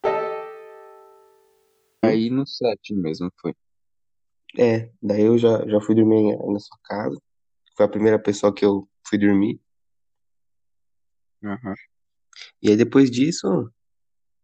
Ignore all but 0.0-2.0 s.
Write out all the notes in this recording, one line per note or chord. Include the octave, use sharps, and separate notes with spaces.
G4 A4 D#5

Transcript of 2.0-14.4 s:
aí no sétimo mesmo foi. É, daí eu já, já fui dormir na sua casa. Foi a primeira pessoa que eu fui dormir. Aham. E aí depois disso,